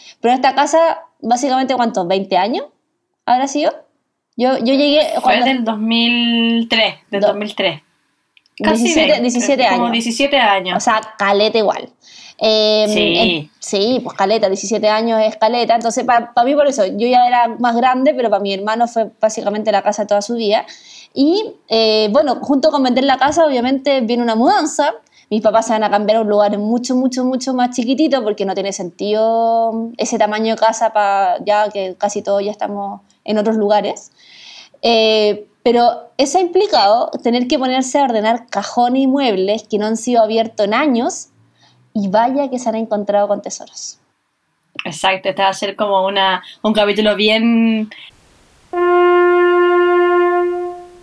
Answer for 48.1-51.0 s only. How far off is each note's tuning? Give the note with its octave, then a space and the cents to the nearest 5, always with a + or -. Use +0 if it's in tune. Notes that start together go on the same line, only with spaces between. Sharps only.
F4 +20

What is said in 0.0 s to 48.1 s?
Pero esta casa, básicamente, ¿cuántos? ¿20 años? ¿Habrá sido? Yo, yo llegué... Fue del 2003, del 2003. Casi 17, 17 años. Como 17 años. O sea, caleta igual. Eh, sí. sí, pues caleta, 17 años es caleta. Entonces, para mí por eso, yo ya era más grande, pero para mi hermano fue básicamente la casa toda su vida. Y eh, bueno, junto con vender la casa, obviamente viene una mudanza. Mis papás se van a cambiar a un lugar mucho, mucho, mucho más chiquitito porque no tiene sentido ese tamaño de casa para ya que casi todos ya estamos en otros lugares. Eh, pero eso ha implicado tener que ponerse a ordenar cajones y muebles que no han sido abiertos en años y vaya que se han encontrado con tesoros. Exacto, este va a ser como una, un capítulo bien